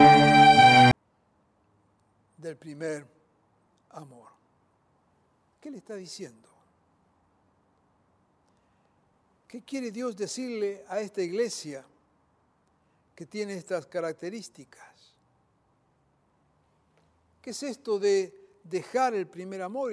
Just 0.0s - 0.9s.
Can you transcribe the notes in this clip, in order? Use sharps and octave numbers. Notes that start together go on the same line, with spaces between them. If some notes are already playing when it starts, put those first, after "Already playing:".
Already playing: D3 A3 G5
B2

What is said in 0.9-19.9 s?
del primer amor. ¿Qué le está diciendo? ¿Qué quiere Dios decirle a esta iglesia que tiene estas características? ¿Qué es esto de dejar el primer amor?